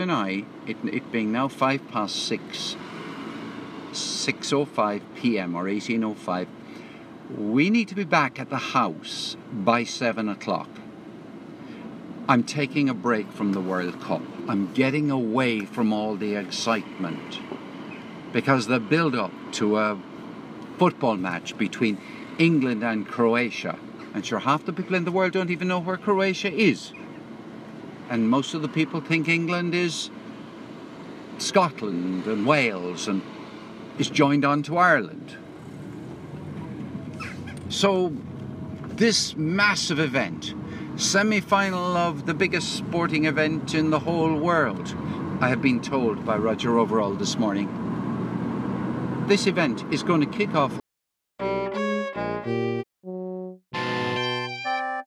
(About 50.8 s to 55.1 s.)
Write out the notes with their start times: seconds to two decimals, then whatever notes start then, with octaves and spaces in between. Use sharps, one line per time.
51.39 B1 G3
51.74 G#3 C#5
52.15 A#1 G#3
52.46 A#2 G4
53.05 F#3
53.74 G#2 B2 F3 A5 C6
54.16 G5
54.65 C4 D5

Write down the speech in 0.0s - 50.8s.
and I, it, it being now five past six, 6.05 p.m. or 18.05, we need to be back at the house by seven o'clock. I'm taking a break from the World Cup. I'm getting away from all the excitement because the build up to a football match between England and Croatia, and sure, half the people in the world don't even know where Croatia is and most of the people think England is Scotland and Wales and is joined on to Ireland. So, this massive event, semi final of the biggest sporting event in the whole world, I have been told by Roger Overall this morning. This event is going to kick off